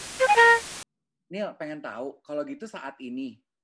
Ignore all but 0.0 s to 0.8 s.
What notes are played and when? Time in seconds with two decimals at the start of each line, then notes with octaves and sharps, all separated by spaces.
0.20 C5
0.28 G#5
0.36 A#4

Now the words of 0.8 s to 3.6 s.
Neil, pengen tahu, kalau gitu saat ini,